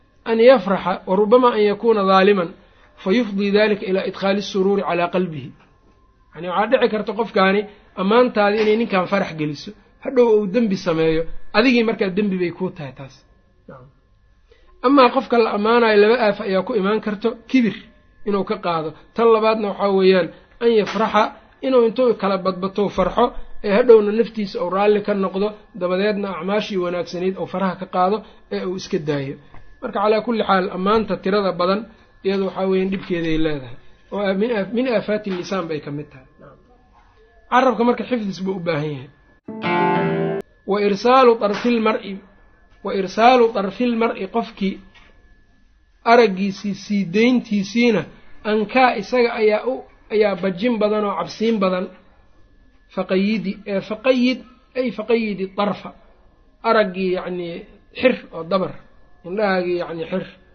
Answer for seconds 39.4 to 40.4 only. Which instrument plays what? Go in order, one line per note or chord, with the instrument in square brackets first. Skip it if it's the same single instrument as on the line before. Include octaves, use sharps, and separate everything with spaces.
[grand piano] A3
[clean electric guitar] D3 F3 [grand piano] A3
[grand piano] G3
[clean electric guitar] E2 [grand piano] G3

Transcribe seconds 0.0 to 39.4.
an yafraxa wa rubama an yakuuna daaliman fa yufdii dalika ilaa idkhaali asuruuri calaa qalbihi. Yani waxaa dhici karta qofkaani ammaantaadi inay ninkan farax geliso. Hadhow uu dembi sameeyo adigii markaa dembi bay kuu tahay taas. Amaa qofka la ammaanayo laba aafa ayaa ku imaan karto kibir inuu ka qaado. Tan labaadna waxaa weeyaan an yafraxa inuu intuu kala badbato farxo ee hadhowna naftiisa uu raalli ka noqdo dabadeedna acmaashii wanaagsanayd oo faraha ka qaado ee uu iska daayo. Marka calaa kulli xaal ammaanta tirada badan iyadu waxaa weeyaan dhibkeeday leedahay. Oo min aafaati lisaan bay ka mid tahay. Carabka marka xifdis buu u baahan yahay.